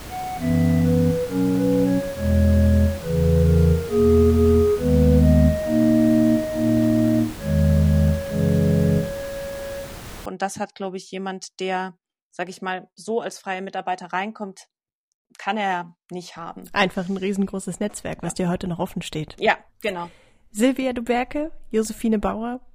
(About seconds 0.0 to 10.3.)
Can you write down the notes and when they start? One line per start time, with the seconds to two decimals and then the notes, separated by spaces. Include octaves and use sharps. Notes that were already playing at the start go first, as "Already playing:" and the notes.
0.10 F#5
0.39 F#2 E3 B3 E5
0.84 B4
1.28 B2 F#3 C#4 A#4
1.57 B4
1.86 C#5
2.15 E2 B2 G#3 C#5
3.02 E2 C#3 E3 B4
3.47 A#4
3.89 E2 B2 A#3 G#4
4.34 G#4
4.77 D#2 D#3 G#3 B3 B4
5.22 D#5
5.65 B2 A#3 D#4
6.52 A#2 A#3 D#4
7.40 E2 D#3 G#3 C#5
7.84 C#5
8.28 F#2 C#3 E3 G#3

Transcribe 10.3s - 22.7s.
Und das hat, glaube ich, jemand, der, sag ich mal, so als freier Mitarbeiter reinkommt, kann er nicht haben. Einfach ein riesengroßes Netzwerk, was dir heute noch offen steht. Ja, genau. Silvia Duberke, Josephine Bauer,